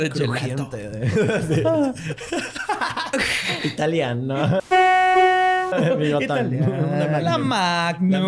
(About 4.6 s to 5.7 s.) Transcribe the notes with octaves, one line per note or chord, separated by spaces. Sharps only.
F#4
F#4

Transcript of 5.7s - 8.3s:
Bigotón. Italiano. La La Magnum.